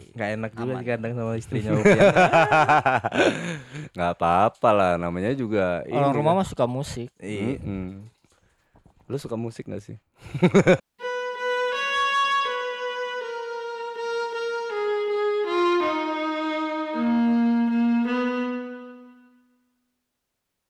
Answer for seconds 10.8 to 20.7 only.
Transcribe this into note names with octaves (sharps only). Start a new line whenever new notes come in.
B4
B4
C#5
B4
A#4
A#4
A#4
G#4
G#4
F4
D#4
A#3
A#3
B3